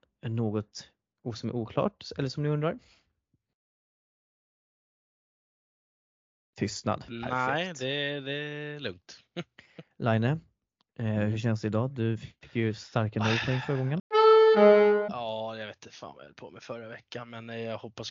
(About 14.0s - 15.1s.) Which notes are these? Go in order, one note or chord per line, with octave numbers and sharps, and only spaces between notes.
A4
G#3